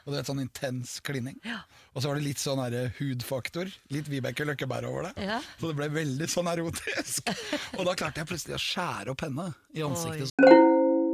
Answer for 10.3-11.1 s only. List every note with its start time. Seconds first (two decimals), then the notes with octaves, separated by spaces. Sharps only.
10.39 C#4
10.43 C5
10.47 F#5
10.51 E4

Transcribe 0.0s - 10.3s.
Og det er et sånn intens klining. Ja. Og så var det litt sånn her hudfaktor. Litt Vibeke Løkkeberg over det. Ja. Så det ble veldig sånn erotisk. og da klarte jeg plutselig å skjære opp henne i ansiktet Oi.